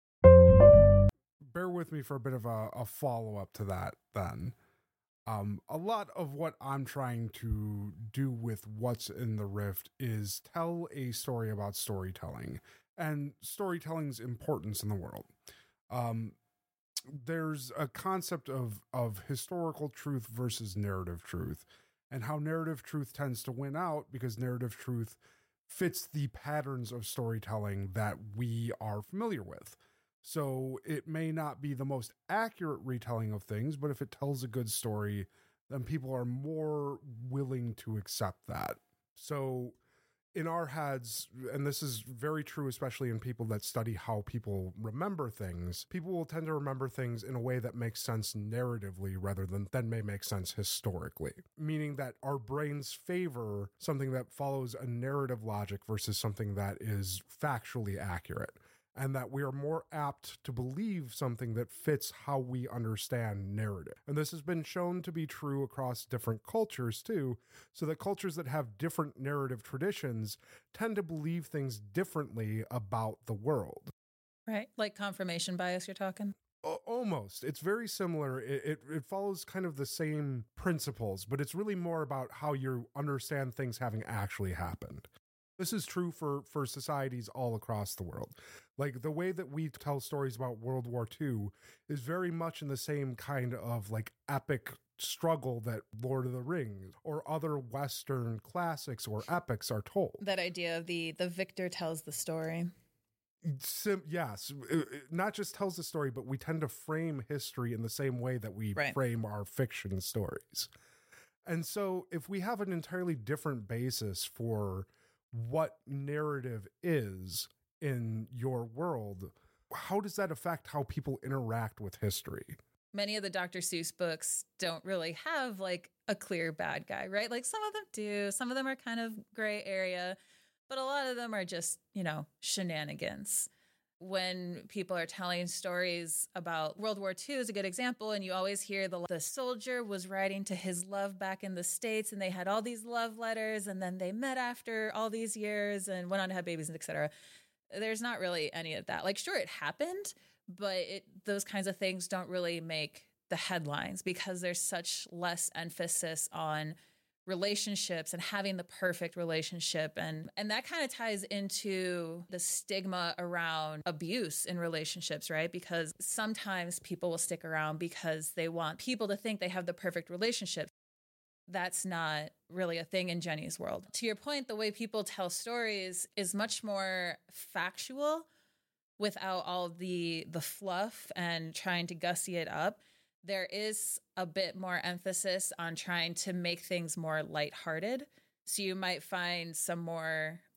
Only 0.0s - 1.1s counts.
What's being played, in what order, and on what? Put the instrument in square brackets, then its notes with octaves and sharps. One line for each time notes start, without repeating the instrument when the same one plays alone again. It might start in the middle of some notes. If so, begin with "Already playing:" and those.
[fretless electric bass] F2 [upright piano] C5
[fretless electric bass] G1
[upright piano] D5
[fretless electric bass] G1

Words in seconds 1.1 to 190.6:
Bear with me for a bit of a, a follow up to that then. Um, a lot of what I'm trying to do with what's in the rift is tell a story about storytelling and storytelling's importance in the world. Um, there's a concept of of historical truth versus narrative truth, and how narrative truth tends to win out because narrative truth fits the patterns of storytelling that we are familiar with. So it may not be the most accurate retelling of things, but if it tells a good story, then people are more willing to accept that. So in our heads, and this is very true, especially in people that study how people remember things, people will tend to remember things in a way that makes sense narratively rather than than may make sense historically. Meaning that our brains favor something that follows a narrative logic versus something that is factually accurate and that we are more apt to believe something that fits how we understand narrative. And this has been shown to be true across different cultures too, so that cultures that have different narrative traditions tend to believe things differently about the world. Right. Like confirmation bias, you're talking? almost it's very similar it, it, it follows kind of the same principles but it's really more about how you understand things having actually happened this is true for for societies all across the world. Like the way that we tell stories about World War II is very much in the same kind of like epic struggle that Lord of the Rings or other Western classics or epics are told. That idea of the the victor tells the story. Sim, yes, it not just tells the story, but we tend to frame history in the same way that we right. frame our fiction stories. And so, if we have an entirely different basis for what narrative is in your world, how does that affect how people interact with history? Many of the Dr. Seuss books don't really have like a clear bad guy, right? Like some of them do, some of them are kind of gray area, but a lot of them are just, you know, shenanigans when people are telling stories about World War II is a good example. And you always hear the, the soldier was writing to his love back in the States and they had all these love letters and then they met after all these years and went on to have babies and etc. There's not really any of that. Like, sure, it happened, but it, those kinds of things don't really make the headlines because there's such less emphasis on relationships and having the perfect relationship. And and that kind of ties into the stigma around abuse in relationships right? Because sometimes people will stick around because they want people to think they have the perfect relationship. That's not really a thing in Jenny's world. To your point, the way people tell stories is much more factual without all the the fluff and trying to gussy it up there is a bit more emphasis on trying to make things more lighthearted. So you might find some more,